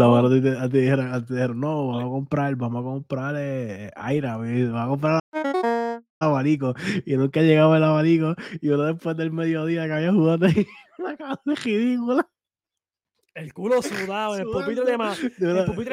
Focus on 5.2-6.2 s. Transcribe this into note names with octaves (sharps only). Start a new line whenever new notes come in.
D#4
C#4
F#4
A#3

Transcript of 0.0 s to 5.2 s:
Cabrón. menos te, dijeron, te dijeron, no, vamos a comprar, vamos a comprar eh, aire, ve, vamos a comprar el